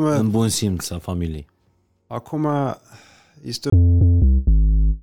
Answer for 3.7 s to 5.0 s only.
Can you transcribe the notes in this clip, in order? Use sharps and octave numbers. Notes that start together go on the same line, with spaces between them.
F2
F2
C2
G#1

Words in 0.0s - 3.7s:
în bun simț a familiei? acum este